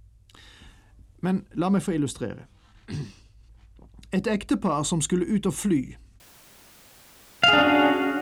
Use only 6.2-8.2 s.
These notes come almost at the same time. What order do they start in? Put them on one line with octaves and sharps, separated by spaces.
F5 G#4 D4 C#4 F#4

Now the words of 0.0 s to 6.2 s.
Men la meg få illustrere. Et ektepar som skulle ut og fly,